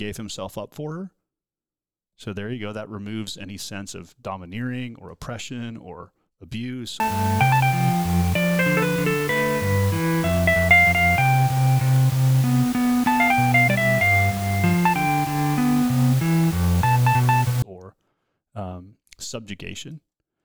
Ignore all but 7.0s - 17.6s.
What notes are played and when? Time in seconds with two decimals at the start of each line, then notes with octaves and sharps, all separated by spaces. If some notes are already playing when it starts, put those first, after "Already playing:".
Already playing: A3 A5
7.10 G2
7.41 C3 G5
7.52 A5
7.62 G5
7.73 F3
8.05 F2
8.35 F3 D5
8.59 C5
8.66 D3
8.77 A4
8.82 B4
8.98 D3
9.06 A4
9.29 A3 B4
9.61 G2
9.92 E3
10.23 F2 E5
10.47 E5
10.56 F2
10.71 F5
10.87 F2
10.95 F5
11.18 C3 G5
11.50 C3
11.81 C3
12.12 C3
12.44 B3
12.75 B3
13.06 B3 A5
13.20 F5
13.30 G5
13.38 B2
13.54 F5
13.69 G3 D5
13.77 E5
14.01 G2 F5
14.33 G2
14.64 F3
14.85 A5
14.95 D3 G5
15.27 D3
15.58 B3
15.90 C3
16.21 E3
16.52 F2
16.83 B2 A5
17.06 A5
17.15 B2
17.29 A5
17.47 B2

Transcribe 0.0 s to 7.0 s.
gave himself up for her. So there you go. That removes any sense of domineering or oppression or abuse